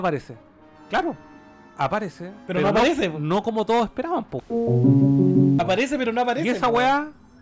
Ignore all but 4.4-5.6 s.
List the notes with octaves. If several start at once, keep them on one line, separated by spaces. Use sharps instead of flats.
A#3
B2
C#3
C#3
F#3
C#3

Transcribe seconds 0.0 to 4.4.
aparece. Claro, aparece. Pero no aparece. No como todos esperaban, po.